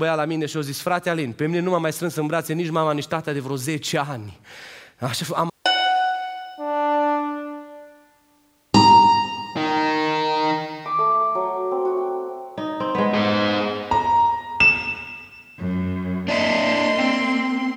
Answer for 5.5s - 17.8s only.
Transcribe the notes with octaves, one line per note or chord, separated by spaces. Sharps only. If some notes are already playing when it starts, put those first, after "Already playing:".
F#5
D4
A#5
D#3 D#4
D6
A3
F#3
C4
F#4
G5
D#4
C4
G#3 B3
G#4 C5
A#5
E7
F#2
A#3 D4 D#5 E5 C6
C4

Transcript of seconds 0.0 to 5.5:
băiat la mine și a zis, frate Alin, pe mine nu m-a mai strâns în brațe nici mama, nici tata de vreo 10 ani. Am